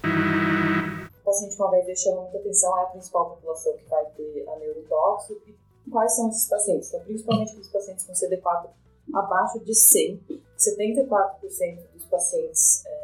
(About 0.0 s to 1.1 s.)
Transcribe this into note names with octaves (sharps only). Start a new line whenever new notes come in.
G2 D#3 E3 D#4 E4 F#4